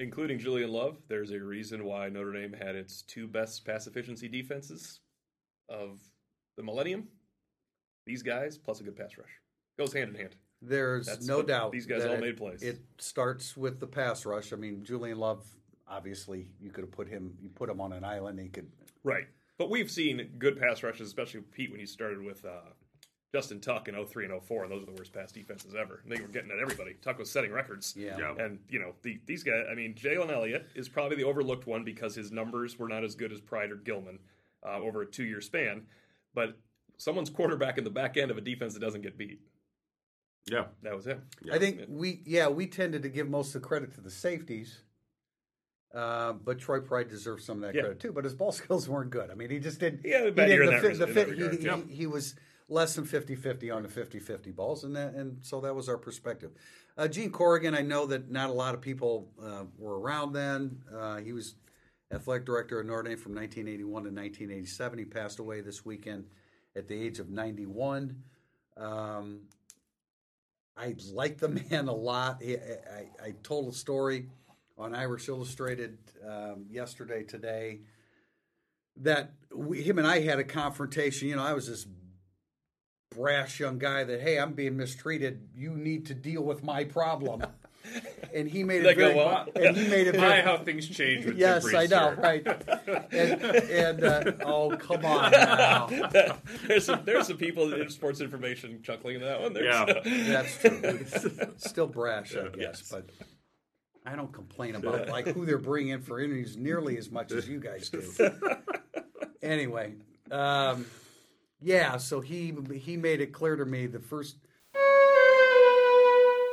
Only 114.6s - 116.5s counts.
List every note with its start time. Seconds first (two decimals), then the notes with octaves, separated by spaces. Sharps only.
114.77 C#5
115.15 C5
115.51 B4